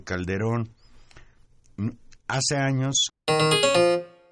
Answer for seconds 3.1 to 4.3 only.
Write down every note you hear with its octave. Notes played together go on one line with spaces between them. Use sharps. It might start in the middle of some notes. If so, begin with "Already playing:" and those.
D#3
D#3
G#4
C#4
F3